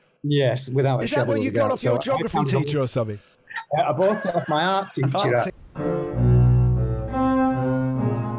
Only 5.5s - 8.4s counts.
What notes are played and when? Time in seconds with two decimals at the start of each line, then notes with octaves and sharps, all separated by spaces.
5.75 D3 F3
6.12 B1 B2
6.75 A2
7.11 C4
7.54 C3
7.95 A#2 G#3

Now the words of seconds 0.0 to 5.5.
Yes, without a Is that what you got? off your So geography teacher or something? Uh, I bought it off my art teacher, Art teacher.